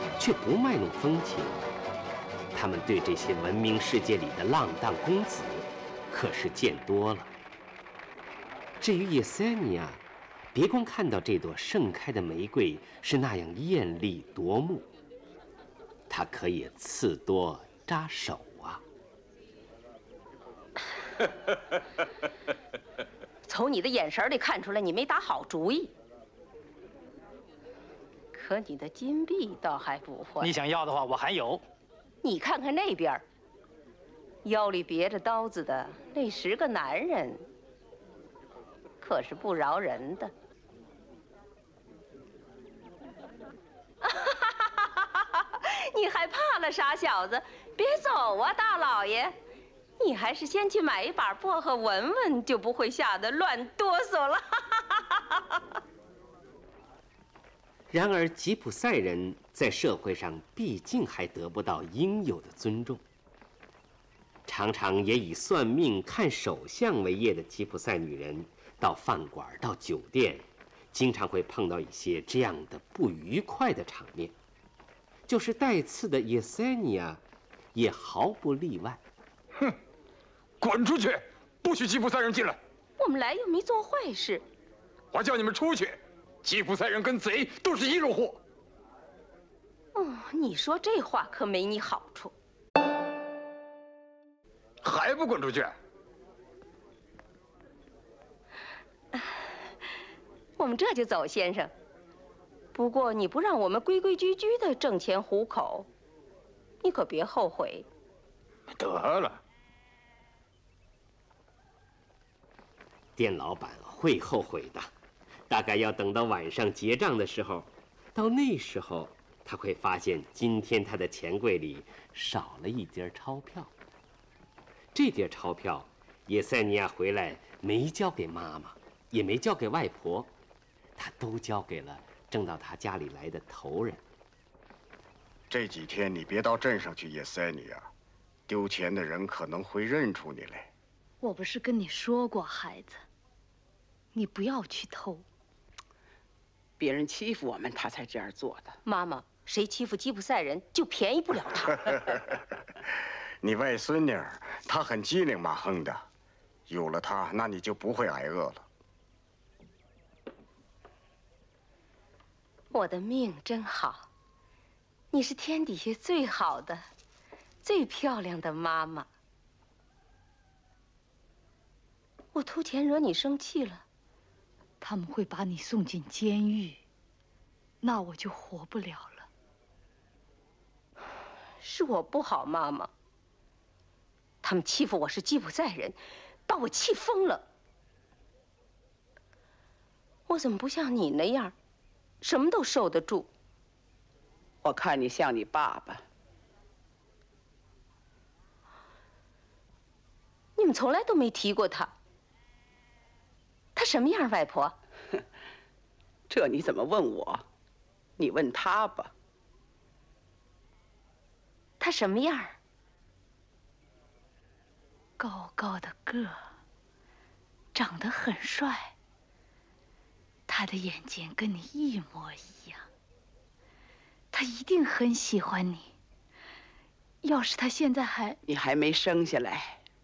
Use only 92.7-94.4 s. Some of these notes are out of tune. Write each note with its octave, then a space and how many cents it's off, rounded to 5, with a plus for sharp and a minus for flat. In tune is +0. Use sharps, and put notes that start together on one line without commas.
D4 +0 A5 +0